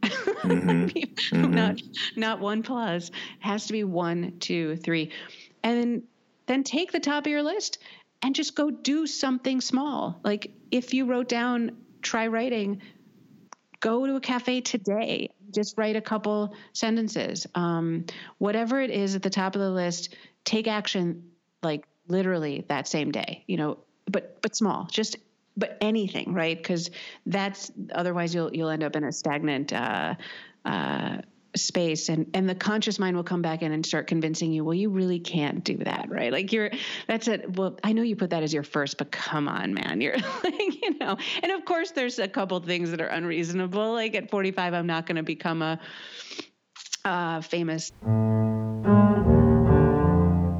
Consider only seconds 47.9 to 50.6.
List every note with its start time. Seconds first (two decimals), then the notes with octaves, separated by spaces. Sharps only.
48.04 A2
48.84 A2 G#3
49.21 A#1 D#2
49.65 D#2 D3
50.03 F2